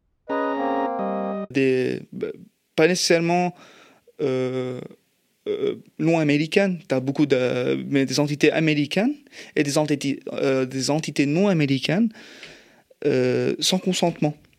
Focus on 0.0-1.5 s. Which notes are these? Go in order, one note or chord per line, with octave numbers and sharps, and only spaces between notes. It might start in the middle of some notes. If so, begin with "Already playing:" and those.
C#4 G#4 B4 D#5 A#5
A#3 C4
G3 D#5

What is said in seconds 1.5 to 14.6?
des, pas nécessairement euh, euh, non américaines. Mais des entités américaines et des entités, des entités non américaines euh, sans consentement.